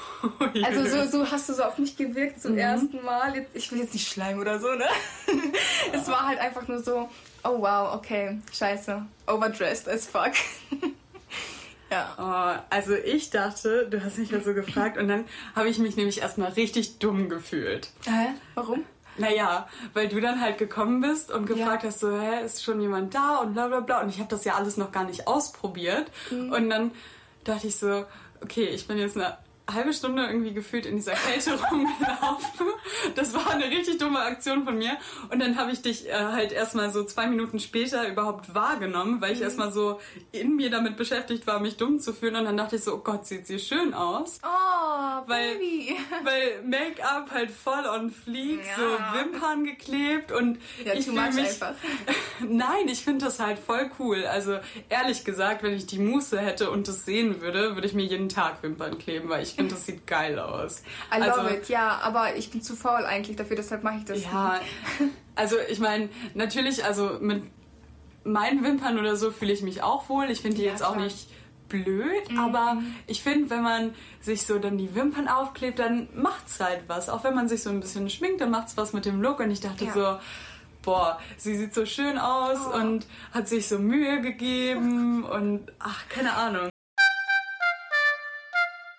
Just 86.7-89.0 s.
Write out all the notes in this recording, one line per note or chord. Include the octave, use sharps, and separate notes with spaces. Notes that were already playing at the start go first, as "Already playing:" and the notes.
G5
G5
F5
D5
F5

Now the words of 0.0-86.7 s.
also so, so hast du so auf mich gewirkt zum mhm. ersten Mal. Ich will jetzt nicht schleimen oder so, ne? es war halt einfach nur so, oh wow, okay, scheiße, overdressed as fuck. ja. Oh, also ich dachte, du hast mich ja so gefragt und dann habe ich mich nämlich erstmal richtig dumm gefühlt. Hä? Warum? Naja, weil du dann halt gekommen bist und gefragt ja. hast, so, hä, ist schon jemand da und bla bla bla. Und ich habe das ja alles noch gar nicht ausprobiert. Mhm. Und dann dachte ich so, okay, ich bin jetzt eine halbe Stunde irgendwie gefühlt in dieser Kälte rumgelaufen. Das war eine richtig dumme Aktion von mir. Und dann habe ich dich äh, halt erstmal so zwei Minuten später überhaupt wahrgenommen, weil ich mhm. erstmal so in mir damit beschäftigt war, mich dumm zu fühlen. Und dann dachte ich so, oh Gott, sieht sie schön aus. Oh, weil, Baby. Weil Make-up halt voll on fleek, ja. so Wimpern geklebt und ja, ich fühle mich... Einfach. Nein, ich finde das halt voll cool. Also ehrlich gesagt, wenn ich die Muße hätte und das sehen würde, würde ich mir jeden Tag Wimpern kleben, weil ich finde, das sieht geil aus. I love also, it, ja, aber ich bin zu faul eigentlich dafür, deshalb mache ich das ja, nicht. Also ich meine, natürlich, also mit meinen Wimpern oder so fühle ich mich auch wohl. Ich finde die ja, jetzt klar. auch nicht blöd, mhm. aber ich finde, wenn man sich so dann die Wimpern aufklebt, dann macht's halt was. Auch wenn man sich so ein bisschen schminkt, dann macht's was mit dem Look. Und ich dachte ja. so, boah, sie sieht so schön aus oh. und hat sich so Mühe gegeben und ach, keine Ahnung.